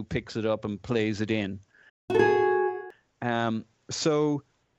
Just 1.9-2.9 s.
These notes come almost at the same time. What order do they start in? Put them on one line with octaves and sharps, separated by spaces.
F#4 A4 G#4